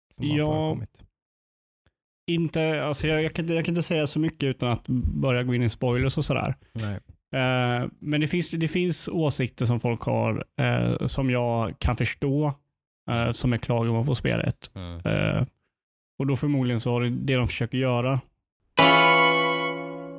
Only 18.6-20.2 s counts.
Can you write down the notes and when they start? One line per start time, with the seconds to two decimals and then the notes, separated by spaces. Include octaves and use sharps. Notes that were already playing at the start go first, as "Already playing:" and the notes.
18.79 E3 C#4 F4 B4 B5 C#6